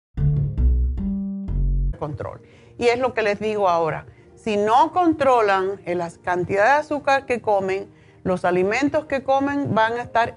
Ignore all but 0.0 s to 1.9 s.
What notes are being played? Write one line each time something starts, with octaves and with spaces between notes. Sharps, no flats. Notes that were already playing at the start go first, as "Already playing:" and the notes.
D3 A3
G#2
B1
G3
F#1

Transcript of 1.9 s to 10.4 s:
de control. Y es lo que les digo ahora. Si no controlan las cantidades de azúcar que comen, los alimentos que comen van a estar